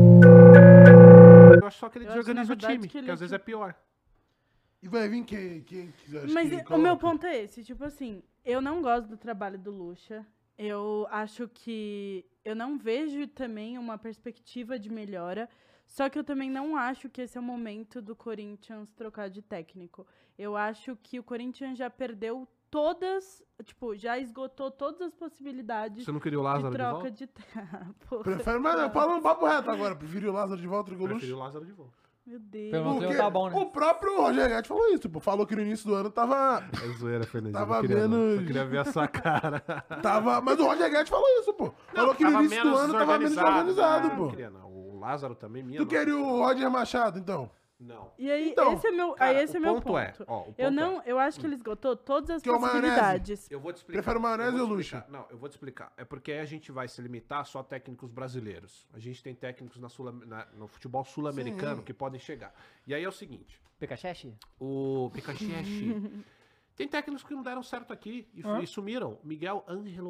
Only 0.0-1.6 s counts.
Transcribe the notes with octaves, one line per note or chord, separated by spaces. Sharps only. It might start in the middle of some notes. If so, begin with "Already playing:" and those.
Already playing: A#2 F3
B4
C#5
B4